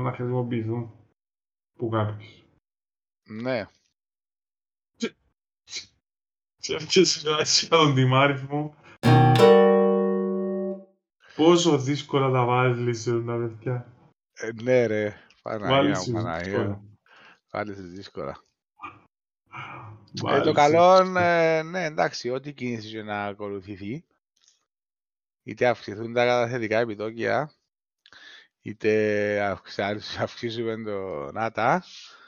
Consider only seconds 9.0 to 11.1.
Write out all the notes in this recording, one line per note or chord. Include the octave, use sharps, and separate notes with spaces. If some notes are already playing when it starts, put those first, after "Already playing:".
D#2 B2 D#3 D#4
G3 F#4 A4 A#4 D#5 F#5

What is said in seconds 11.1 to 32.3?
πόσο δύσκολα τα βάζεις σε τα παιδιά. Ε, ναι ρε. Παναγία Βάλεις μου, τις Παναγία. δύσκολα. μου. Βάλεις τις δύσκολα. Ε, Βάλεις το τις καλό, δύσκολα. ε, ναι, εντάξει, ό,τι κίνηση και να ακολουθηθεί, είτε αυξηθούν τα καταθετικά επιτόκια, είτε αυξ- αυξήσουμε το ΝΑΤΑ,